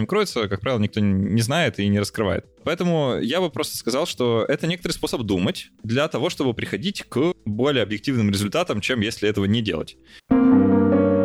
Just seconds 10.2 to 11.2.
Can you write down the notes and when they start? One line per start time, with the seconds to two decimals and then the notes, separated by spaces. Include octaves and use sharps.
10.31 A#3 C4
10.51 G2
10.72 A#3
10.92 C#4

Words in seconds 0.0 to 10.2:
кроется, как правило, никто не знает и не раскрывает. Поэтому я бы просто сказал, что это некоторый способ думать для того, чтобы приходить к более объективным результатом, чем если этого не делать.